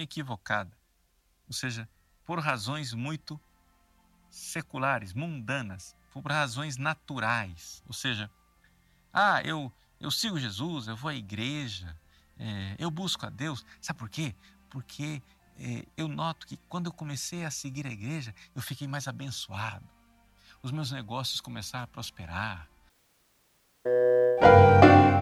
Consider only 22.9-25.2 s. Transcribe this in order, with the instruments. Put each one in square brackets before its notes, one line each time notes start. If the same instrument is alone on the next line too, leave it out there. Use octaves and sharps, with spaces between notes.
[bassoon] B2
[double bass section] F#1 G2 [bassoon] A#3 [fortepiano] A#4 B4 F5 [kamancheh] G5
[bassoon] C4 [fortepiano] D4 F#4 F5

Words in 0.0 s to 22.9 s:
equivocada ou seja, por razões muito seculares, mundanas, por razões naturais, ou seja, ah, eu, eu sigo Jesus, eu vou à igreja, é, eu busco a Deus. Sabe por quê? Porque é, eu noto que quando eu comecei a seguir a igreja, eu fiquei mais abençoado. Os meus negócios começaram a prosperar.